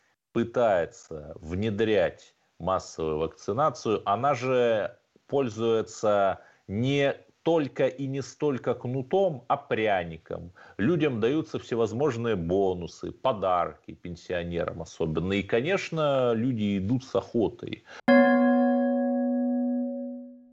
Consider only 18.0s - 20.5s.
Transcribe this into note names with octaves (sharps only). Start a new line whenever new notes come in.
B3 C#5